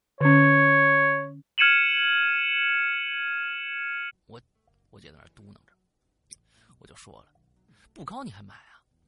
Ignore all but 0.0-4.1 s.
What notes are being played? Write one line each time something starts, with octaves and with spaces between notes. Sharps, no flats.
D3 C#4 C#5
F6 G#6 C#7 D#7 E7 F#7